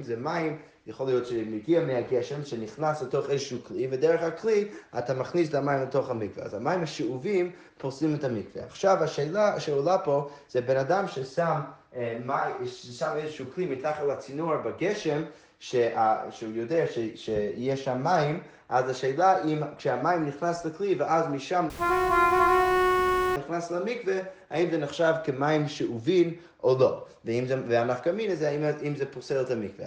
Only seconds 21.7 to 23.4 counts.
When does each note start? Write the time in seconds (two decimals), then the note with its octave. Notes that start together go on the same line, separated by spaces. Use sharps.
21.80 F4
21.89 F#4
22.10 F4
22.31 F#4
22.39 F4
22.46 F#4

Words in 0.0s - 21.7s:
זה מים, יכול להיות שמגיע מהגשם, שנכנס לתוך איזשהו כלי, ודרך הכלי אתה מכניס את המים לתוך המקווה. אז המים השאובים פוסלים את המקווה. עכשיו השאלה שעולה פה זה בן אדם ששם, אה, מי, ששם איזשהו כלי מתחת לצינור בגשם, שה, שהוא יודע ש, שיש שם מים, אז השאלה אם כשהמים נכנס לכלי ואז משם